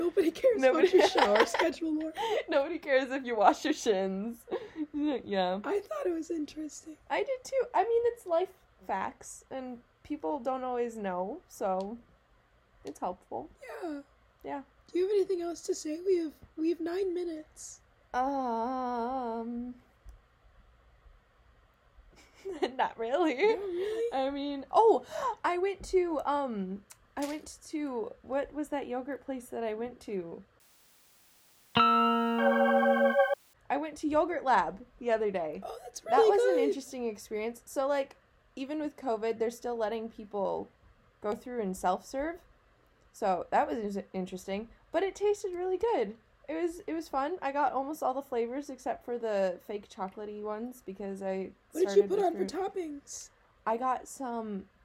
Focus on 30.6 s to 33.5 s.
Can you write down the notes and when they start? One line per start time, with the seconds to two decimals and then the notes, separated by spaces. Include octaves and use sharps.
31.77 A#3 E6
32.38 C#5 G5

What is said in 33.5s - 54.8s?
I went to Yogurt Lab the other day. Oh, that's really that was good. an interesting experience. So like, even with COVID, they're still letting people go through and self serve. So that was interesting, but it tasted really good. It was it was fun. I got almost all the flavors except for the fake chocolatey ones because I. What did you put on for toppings? I got some